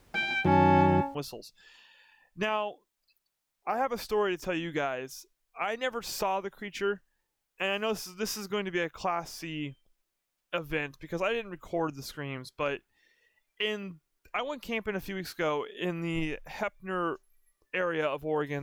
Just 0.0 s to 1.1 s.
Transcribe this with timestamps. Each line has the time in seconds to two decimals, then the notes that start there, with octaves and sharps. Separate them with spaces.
0.15 G5
0.45 F#2 D#3 F#3 C#4 A5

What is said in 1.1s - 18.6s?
whistles. Now, I have a story to tell you guys. I never saw the creature, and I know this is, this is going to be a Class C event because I didn't record the screams, but in I went camping a few weeks ago in the Heppner area of Oregon.